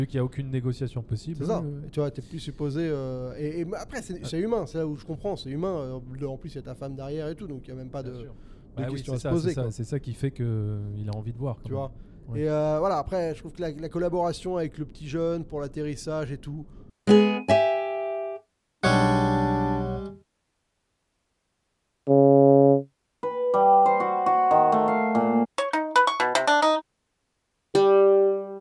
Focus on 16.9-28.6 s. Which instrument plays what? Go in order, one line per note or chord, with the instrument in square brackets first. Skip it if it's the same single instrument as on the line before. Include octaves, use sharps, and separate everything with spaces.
[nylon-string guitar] G#3 B3 G#4
G4 E5 G#5
[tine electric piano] B1 C#5 F#5 [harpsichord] G3 G#3 [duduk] D4
[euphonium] C#3
[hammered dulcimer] B4
G3
C5
F#4
F#4
D#3
A3
F5
A#2
[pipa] C#5
D#4
B4
C#6
B2
C3
D4
D#4
[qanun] G3 [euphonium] G4